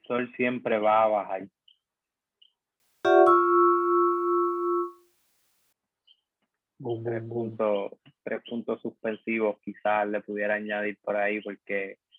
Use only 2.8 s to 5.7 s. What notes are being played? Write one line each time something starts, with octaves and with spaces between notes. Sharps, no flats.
F4 G4 D5 E5 F#5 C#6
F4 C#6 E6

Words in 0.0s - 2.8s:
sol siempre va a bajar.